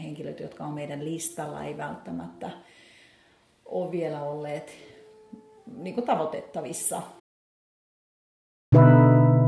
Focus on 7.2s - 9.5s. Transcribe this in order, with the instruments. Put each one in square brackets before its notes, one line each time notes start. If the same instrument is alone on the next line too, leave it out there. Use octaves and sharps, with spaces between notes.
[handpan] B2 D3 D#4 B4 E5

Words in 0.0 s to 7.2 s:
henkilöt, jotka on meidän listalla, ei välttämättä ole vielä olleet niin kuin tavoitettavissa